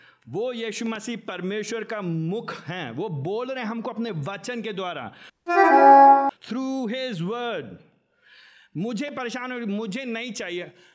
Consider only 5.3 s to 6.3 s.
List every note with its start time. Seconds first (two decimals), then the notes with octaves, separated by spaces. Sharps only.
5.48 F4
5.55 G4
5.63 E4
5.70 C#4